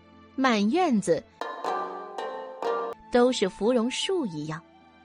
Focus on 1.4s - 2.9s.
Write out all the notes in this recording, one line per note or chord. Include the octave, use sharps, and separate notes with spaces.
F4
F#3 G#3 G4
A3 C4
G3 A#3 F4